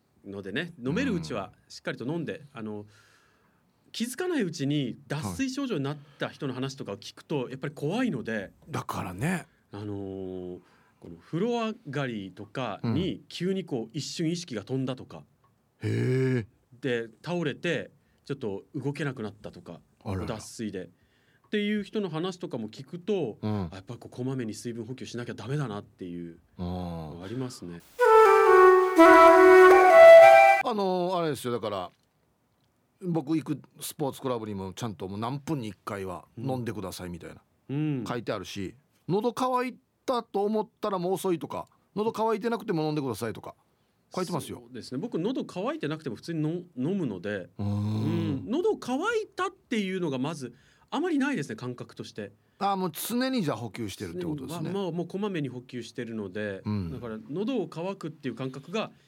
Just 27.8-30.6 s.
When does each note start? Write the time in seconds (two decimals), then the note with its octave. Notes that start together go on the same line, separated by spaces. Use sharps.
27.99 B4
28.05 A4
28.26 G4
28.46 F#4
28.97 E4
29.05 F#4
29.14 E4
29.28 F#4
29.71 G5
29.81 F#5
29.90 E5
30.21 G5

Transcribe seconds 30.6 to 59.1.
あのあれですよ。だから 僕行くスポーツクラブにもちゃんともう何分に1回は飲んでくださいみたいな、うん、書いてあるし 喉乾いたと思ったらもう遅いとか喉乾いてなくても飲んでくださいとか書いてますよ。ですね。僕喉乾いてなくても普通にの飲むので、ううん。ん、喉乾いたっていうのがまずあまりないですね感覚として。あもう常にじゃあ補給してるってことですね、まあ、まあもうこまめに補給してるので、うん。だから喉を乾くっていう感覚が